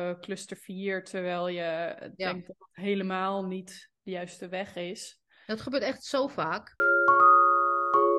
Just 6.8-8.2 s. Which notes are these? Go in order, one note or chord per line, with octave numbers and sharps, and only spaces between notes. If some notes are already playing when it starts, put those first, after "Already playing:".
Already playing: F4 G#4 C#5 F6
C#6
D#6
F4 G#4 C#5 C#6